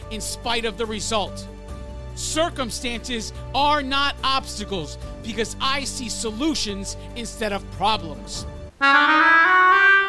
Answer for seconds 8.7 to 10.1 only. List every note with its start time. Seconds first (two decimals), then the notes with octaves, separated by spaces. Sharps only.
8.82 C#4
8.94 D4
9.07 D#4
9.20 E4
9.45 F#4
9.72 G4